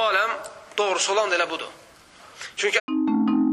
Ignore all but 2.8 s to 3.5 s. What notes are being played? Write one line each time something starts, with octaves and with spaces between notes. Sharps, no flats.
C4 D#4
A3 C#4
C4 D#4